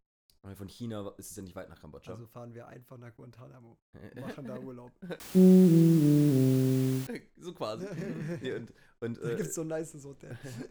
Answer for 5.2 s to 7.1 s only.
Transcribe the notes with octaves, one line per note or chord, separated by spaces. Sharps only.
F#3
E3
D3
C3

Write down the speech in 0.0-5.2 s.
Und von China ist es ja nicht weit nach Kambodscha. Also fahren wir einfach nach Guantanamo. Machen da Urlaub.